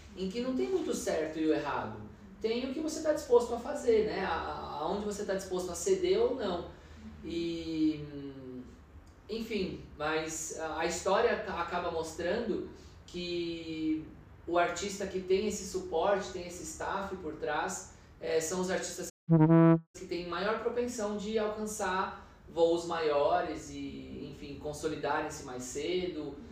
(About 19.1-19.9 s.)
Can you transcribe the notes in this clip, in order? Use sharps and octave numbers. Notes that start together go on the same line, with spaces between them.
E3
D#3
E3